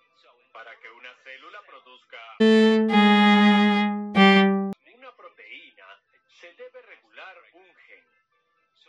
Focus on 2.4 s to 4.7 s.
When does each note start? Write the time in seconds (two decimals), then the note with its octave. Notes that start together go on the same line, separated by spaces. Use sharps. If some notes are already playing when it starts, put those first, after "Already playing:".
Already playing: A3 A4
2.91 G#3 G#4
4.16 G3 G4